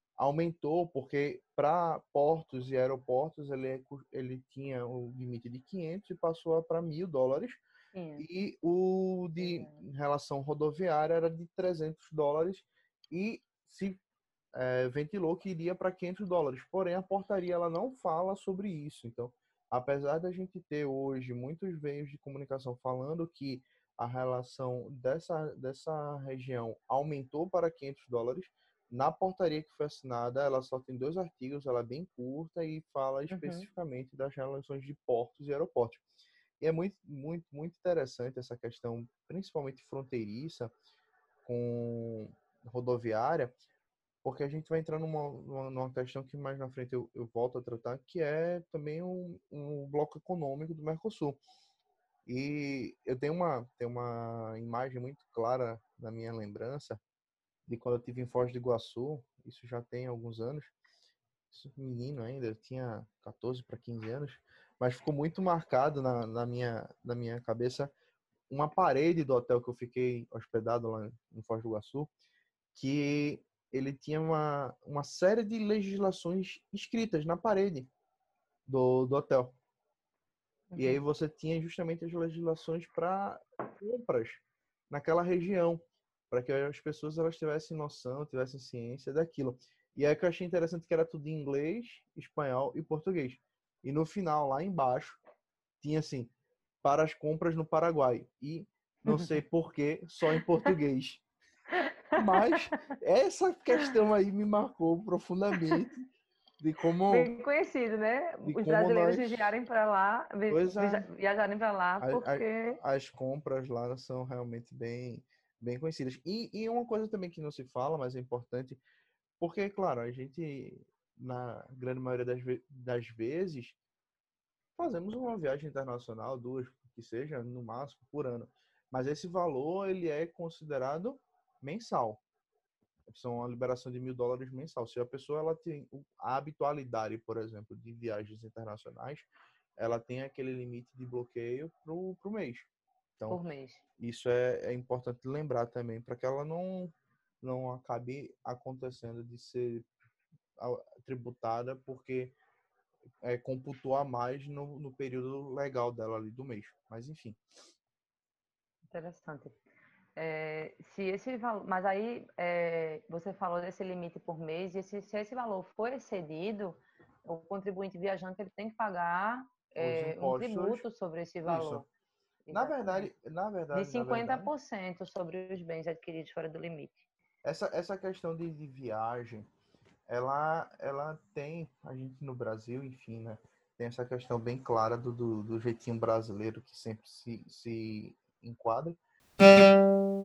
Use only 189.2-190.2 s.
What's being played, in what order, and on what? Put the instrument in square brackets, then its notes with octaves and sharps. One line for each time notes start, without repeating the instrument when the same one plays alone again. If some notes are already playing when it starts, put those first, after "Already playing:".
[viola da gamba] G3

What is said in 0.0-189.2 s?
aumentou, porque para portos e aeroportos ele, é ele tinha o limite de 500 e passou para mil dólares. Sim. E o de em relação rodoviária era de 300 dólares e se é, ventilou que iria para 500 dólares. Porém, a portaria ela não fala sobre isso. Então, apesar da gente ter hoje muitos meios de comunicação falando que a relação dessa, dessa região aumentou para 500 dólares. Na portaria que foi assinada, ela só tem dois artigos, ela é bem curta e fala uhum. especificamente das relações de portos e aeroportos. E é muito, muito, muito interessante essa questão, principalmente fronteiriça, com rodoviária, porque a gente vai entrar numa, numa questão que mais na frente eu, eu volto a tratar, que é também um, um bloco econômico do Mercosul. E eu tenho uma, tenho uma imagem muito clara na minha lembrança de quando eu tive em Foz do Iguaçu, isso já tem alguns anos, menino ainda, eu tinha 14 para 15 anos, mas ficou muito marcado na, na, minha, na minha cabeça uma parede do hotel que eu fiquei hospedado lá em Foz do Iguaçu, que ele tinha uma, uma série de legislações escritas na parede do, do hotel. Uhum. E aí uhum. você tinha justamente as legislações para compras naquela região, para que as pessoas elas tivessem noção, tivessem ciência daquilo. E aí que eu achei interessante que era tudo em inglês, espanhol e português. E no final, lá embaixo, tinha assim, para as compras no Paraguai. E não sei porquê, só em português. Mas essa questão aí me marcou profundamente de como bem conhecido, né? Os brasileiros nós... viajarem para lá, é. viajarem para lá, porque as compras lá são realmente bem bem conhecidas. E, e uma coisa também que não se fala, mas é importante, porque claro, a gente na grande maioria das, das vezes fazemos uma viagem internacional, duas que seja, no máximo por ano. Mas esse valor ele é considerado mensal são a liberação de mil dólares mensal. Se a pessoa ela tem a habitualidade, por exemplo, de viagens internacionais, ela tem aquele limite de bloqueio para o mês. Então, Por mês. isso é, é importante lembrar também, para que ela não, não acabe acontecendo de ser tributada porque é, computou a mais no, no período legal dela ali do mês. Mas enfim. Interessante. É, se esse valor, mas aí é, você falou desse limite por mês, e se, se, esse valor for excedido, o contribuinte viajante ele tem que pagar é, um tributo sobre esse valor. Na verdade, na verdade. De 50% verdade, sobre os bens adquiridos fora do limite. Essa, essa questão de, de, viagem, ela, ela tem, a gente no Brasil, enfim, né, tem essa questão bem clara do, do, do jeitinho brasileiro que sempre se, se enquadra